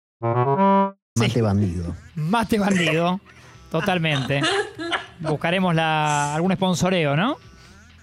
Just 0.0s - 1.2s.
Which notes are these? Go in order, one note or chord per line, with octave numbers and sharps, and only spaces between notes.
A#2
B2
C#3
G3